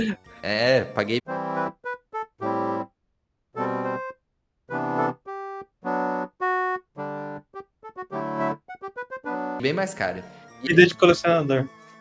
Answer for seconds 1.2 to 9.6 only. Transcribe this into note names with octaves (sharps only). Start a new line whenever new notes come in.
E3 G3 C4 E4 C5
B4
B4
A4
A2 G3 C4 E4 G4
B2 G3 C4 A4
C5
C3 E3 B3 D4 B4
A4
G4
F#3 B3 D4
F#4
D3 G3 D4
G4
A4
F#4
D3 F#3 A3 E4 G4
E5
F#5
G4
B4
C5
F#3 B3 D4 B4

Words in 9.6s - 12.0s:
bem mais caro. Vida de colecionador.